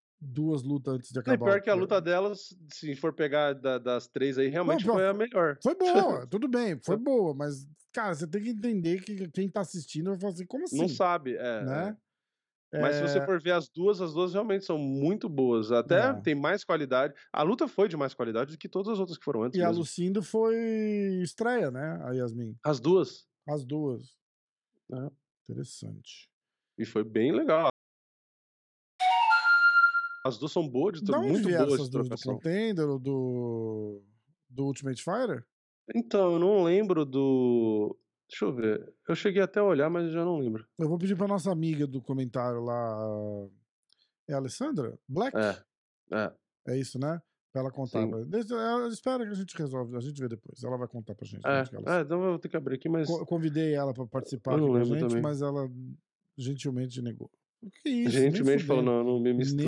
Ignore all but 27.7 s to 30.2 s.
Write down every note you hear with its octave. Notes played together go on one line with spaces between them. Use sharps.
F#5
A#5
A5
F6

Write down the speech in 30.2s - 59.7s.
As duas são boas, de onde muito boas essas de duas? Do. Contender ou do, do Ultimate Fighter? Então, eu não lembro do. Deixa eu ver. Eu cheguei até a olhar, mas já não lembro. Eu vou pedir pra nossa amiga do comentário lá. É a Alessandra? Black? É. É. É isso, né? Pra ela contar. Pra- Deixa- Ela espera que a gente resolve, a gente vê depois. Ela vai contar pra gente. É, que ela- é, então eu vou ter que abrir aqui, mas. Co- convidei ela pra participar com a gente, também. mas ela gentilmente negou. O que isso? Gentilmente falou, não, não me mistura.